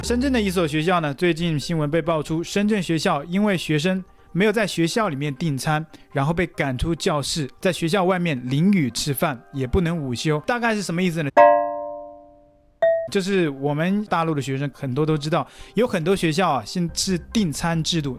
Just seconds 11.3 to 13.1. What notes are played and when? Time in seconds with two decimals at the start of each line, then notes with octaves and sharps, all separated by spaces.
11.37 D4 D5 F5 A#5 C6
12.82 E5